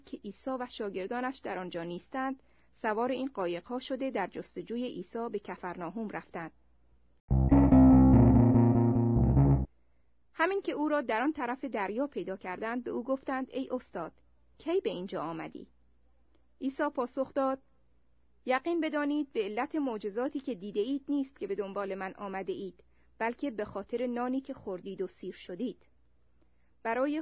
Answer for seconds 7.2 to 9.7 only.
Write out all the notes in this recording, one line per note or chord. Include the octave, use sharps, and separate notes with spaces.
C2
C2 C#4
C2 C4
C2
A#2
A#2
A#2
A#2
A#2
C2
C#3